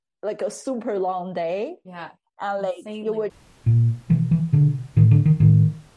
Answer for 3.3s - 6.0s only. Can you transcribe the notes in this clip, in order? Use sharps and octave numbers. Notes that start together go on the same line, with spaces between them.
A#2
B2 E3
E3
B2 D3
A2 D#3
D3
D#3
A2 D#3